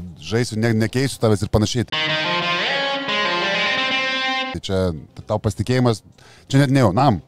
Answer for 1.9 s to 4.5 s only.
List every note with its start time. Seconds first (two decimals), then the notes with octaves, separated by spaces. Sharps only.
1.93 D#3
2.09 D#3
2.25 F3
2.42 F3
2.67 C#4
3.09 G#3
3.25 F3
3.41 G3
3.54 G#3
3.66 C4
3.78 C4
3.91 C4